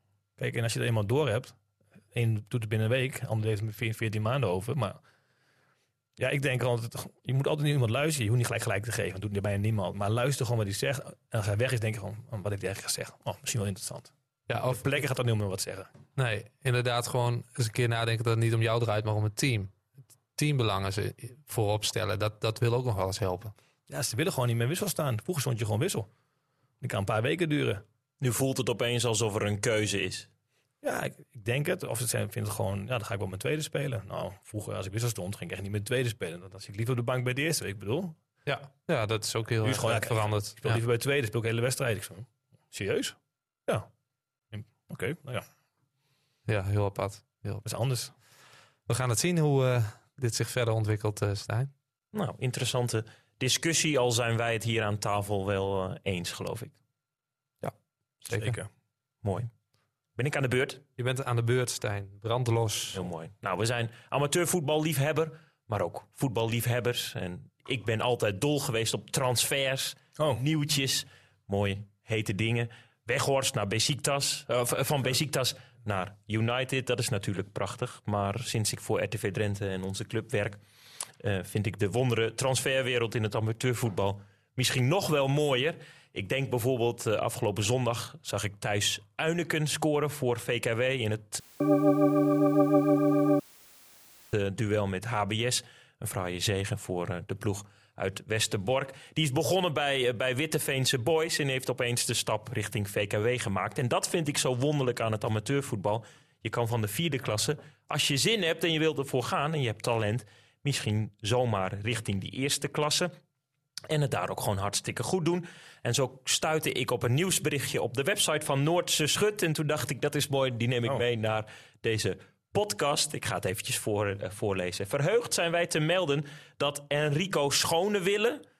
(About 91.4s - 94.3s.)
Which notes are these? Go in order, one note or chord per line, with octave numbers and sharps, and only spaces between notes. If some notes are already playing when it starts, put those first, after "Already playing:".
D3 D4 G4 D5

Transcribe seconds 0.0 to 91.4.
Kijk, en als je er eenmaal door hebt, één doet het binnen een week, ander heeft het met 14 maanden over. Maar ja, ik denk altijd, je moet altijd naar iemand luisteren. Je hoeft niet gelijk gelijk te geven, dat doet bijna niemand. Maar luister gewoon wat hij zegt. En als hij weg is, denk je gewoon, oh, wat heeft hij eigenlijk gezegd? Oh, misschien wel interessant. ja, Of plekken gaat dan niet meer wat zeggen. nee, inderdaad gewoon eens een keer nadenken dat het niet om jou draait, maar om het team. Het teambelangen ze voorop stellen, dat, dat wil ook nog wel eens helpen. Ja, ze willen gewoon niet meer wissel staan. Vroeger stond je gewoon wissel. Die kan een paar weken duren. Nu voelt het opeens alsof er een keuze is. Ja, ik, ik denk het. Of ze zijn- vinden het gewoon, ja, dan ga ik wel mijn tweede spelen. Nou, vroeger als ik wissel stond, ging ik echt niet met de tweede spelen. Dan zit ik liever op de bank bij de eerste. Ik bedoel, Ja, ja dat is ook heel erg gewoon, ja, veranderd. ik speel Ja. liever bij de tweede, speel ik hele wedstrijd. Ik zo, serieus? Ja. Oké, nou ja, ja, heel apart. Heel dat is anders. We gaan het zien hoe eh, dit zich verder ontwikkelt, eh Stijn. Nou, interessante discussie. Al zijn wij het hier aan tafel wel eh, eens, geloof ik. Zeker. Zeker. Mooi. Ben ik aan de beurt? Je bent aan de beurt, Stijn. Brandlos. Heel mooi. Nou, we zijn amateurvoetballiefhebber, maar ook voetballiefhebbers. En ik ben altijd dol geweest op transfers, Oh, nieuwtjes, mooi hete dingen. Weghorst naar Besiktas, eh, van Besiktas naar United, dat is natuurlijk prachtig. Maar sinds ik voor RTV Drenthe en onze club werk, eh, vind ik de wondere transferwereld in het amateurvoetbal misschien nog wel mooier. Ik denk bijvoorbeeld eh, afgelopen zondag zag ik thuis Uineken scoren voor VKW in het